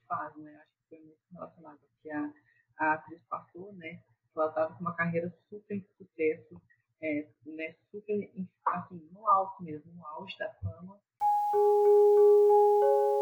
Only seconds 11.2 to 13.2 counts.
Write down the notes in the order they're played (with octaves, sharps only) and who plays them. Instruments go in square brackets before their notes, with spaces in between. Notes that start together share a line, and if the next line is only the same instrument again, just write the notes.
[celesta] G#5
G#4
G#4
G#4
G#5
C#5